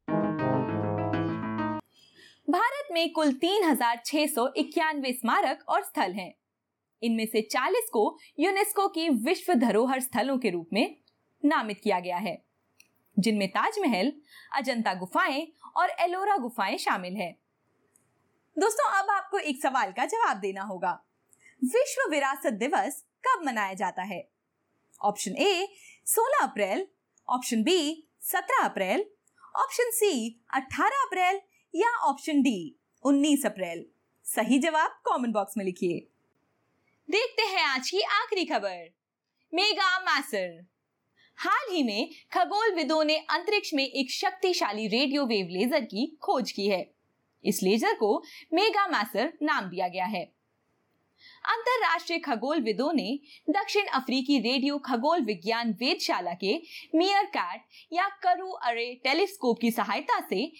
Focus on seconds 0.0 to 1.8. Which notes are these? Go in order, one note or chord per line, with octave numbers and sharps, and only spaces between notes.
D#3 E3 G#3
D#3
G#2 C3 D#4
A3
G#2 E3
E3
E4
E3
A2
A2
D#4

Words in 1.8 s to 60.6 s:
भारत में कुल तीन हज़ार छह सौ इक्यानवे स्मारक और स्थल हैं। इनमें से 40 को यूनेस्को की विश्व धरोहर स्थलों के रूप में नामित किया गया है, जिनमें ताजमहल, अजंता गुफाएँ और एलोरा गुफाएँ शामिल है। दोस्तों, अब आपको एक सवाल का जवाब देना होगा। विश्व विरासत दिवस कब मनाया जाता है? ऑप्शन ए 16 अप्रैल, ऑप्शन बी 17 अप्रैल, ऑप्शन सी 18 अप्रैल या ऑप्शन डी 19 अप्रैल। सही जवाब कमेंट बॉक्स में लिखिए। हैं आज की आखिरी खबर। मेगा मैसर। हाल ही में खगोल विदों ने अंतरिक्ष में एक शक्तिशाली रेडियो वेव लेजर की खोज की है। इस लेजर को मेगा मैसर नाम दिया गया है। अंतरराष्ट्रीय खगोल विदों ने दक्षिण अफ्रीकी रेडियो खगोल विज्ञान वेदशाला के मियर कैट या करु अरे टेलीस्कोप की सहायता से